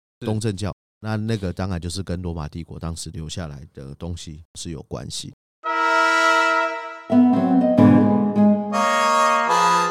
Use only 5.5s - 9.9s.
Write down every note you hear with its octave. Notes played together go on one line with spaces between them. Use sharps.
E4 A#4 E5
B3 E5
F#3 C4
D#5
G#2 B2 D3 E3 G3 D4
G#3 G#4
G#3 G#4
A#3 C#5 D#5
F3 G#4 B4 A5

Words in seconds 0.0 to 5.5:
东正教。那那个当然就是跟罗马帝国当时留下来的东西是有关系。